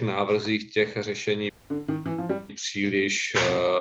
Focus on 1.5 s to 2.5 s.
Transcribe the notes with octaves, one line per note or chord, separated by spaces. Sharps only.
D3
D#3
E3
F3
G3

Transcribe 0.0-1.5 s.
návrzích těch řešení